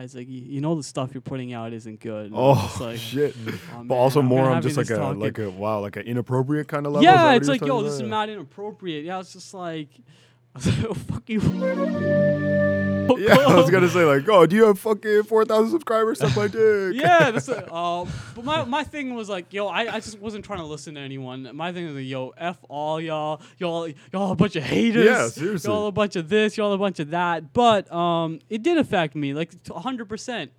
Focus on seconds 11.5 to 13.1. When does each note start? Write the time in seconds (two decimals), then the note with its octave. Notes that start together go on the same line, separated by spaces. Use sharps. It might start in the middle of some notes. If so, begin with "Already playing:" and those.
Already playing: F#3 A#3 D4 F4 A#4
11.60 C5
11.76 C#5
11.85 D#5
11.91 G2 D3 G3 D5